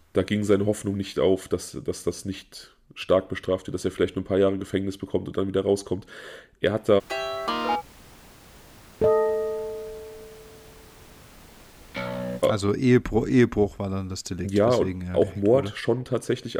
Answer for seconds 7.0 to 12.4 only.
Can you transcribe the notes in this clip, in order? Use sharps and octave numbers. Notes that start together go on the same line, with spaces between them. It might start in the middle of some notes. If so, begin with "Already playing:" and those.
C#4 G4 E5
A#3 D#4 F4 B5 C6 D6
B4 G#5
A4 D#5
B1